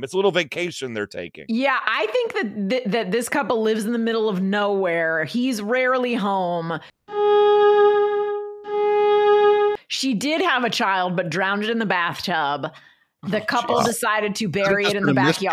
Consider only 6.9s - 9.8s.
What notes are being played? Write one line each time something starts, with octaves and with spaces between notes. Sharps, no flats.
G#4
G#4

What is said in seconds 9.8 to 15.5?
She did have a child, but drowned it in the bathtub. The couple jeez. decided to bury it in the been a miscarriage.